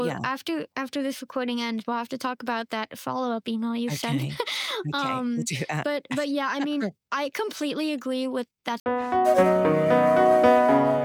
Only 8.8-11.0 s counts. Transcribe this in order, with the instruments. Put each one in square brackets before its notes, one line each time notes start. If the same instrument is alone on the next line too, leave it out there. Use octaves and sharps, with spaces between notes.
[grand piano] B3
F#4
[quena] D#5
[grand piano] F#3 [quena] C#5
[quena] D#5
[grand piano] D#3
B3
F#4
B3
C#3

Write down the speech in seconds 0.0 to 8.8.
well, yeah. after after this recording ends, we'll have to talk about that follow up email you okay. sent. okay, um, we'll but but yeah, I mean, I completely agree with that